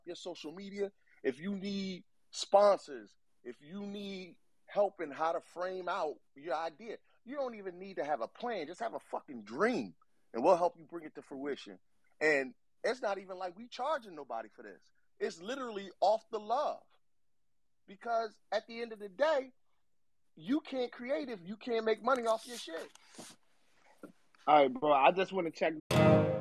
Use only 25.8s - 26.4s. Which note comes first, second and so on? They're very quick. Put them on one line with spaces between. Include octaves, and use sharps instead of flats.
F2 G#2 D#3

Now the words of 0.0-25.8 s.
your social media, if you need sponsors, if you need help in how to frame out your idea, you don't even need to have a plan. Just have a fucking dream, and we'll help you bring it to fruition. And it's not even like we charging nobody for this. It's literally off the love. Because at the end of the day, you can't create if you can't make money off your shit. All right, bro. I just want to check